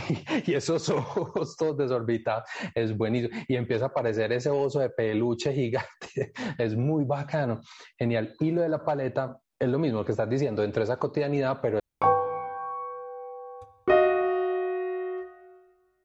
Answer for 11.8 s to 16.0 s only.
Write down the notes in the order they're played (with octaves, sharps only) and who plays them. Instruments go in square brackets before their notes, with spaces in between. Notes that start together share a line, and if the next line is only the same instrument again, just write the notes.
[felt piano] B4 G5 C#6
[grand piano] F#4 D#5 F5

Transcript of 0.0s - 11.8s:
y, esos ojos todos desorbitados, es buenísimo. Y empieza a aparecer ese oso de peluche gigante, es muy bacano, genial. Y lo de la paleta, es lo mismo que estás diciendo, entre esa cotidianidad, pero